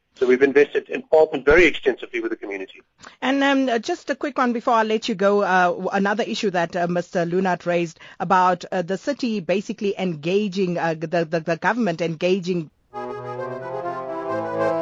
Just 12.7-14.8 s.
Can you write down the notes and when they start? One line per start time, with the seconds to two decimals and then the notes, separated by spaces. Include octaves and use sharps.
12.93 B2 G#4
13.09 G#4
13.15 B2
13.24 G#4
13.38 C3 C5
13.50 C5
13.60 F3 B4
13.72 G#4
13.83 C3 F4
14.07 E3 E4
14.28 A2 C5
14.44 B4
14.51 E3
14.59 C5